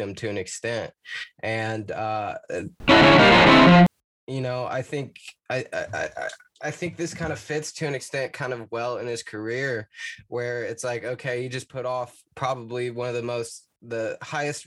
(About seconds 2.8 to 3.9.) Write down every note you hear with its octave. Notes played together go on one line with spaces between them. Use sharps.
C#4 E4 A4 D#5 F#5
D3 G#3 C#4 E4
G3 A#3 D#4
F3 F#3 G#3 A#3 D4 F4
D3 G#3 A3 B3 C4 E4
F3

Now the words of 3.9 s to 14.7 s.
you know, I think I, I, I think this kind of fits to an extent kind of well in his career, where it's like, okay, you just put off probably one of the most the highest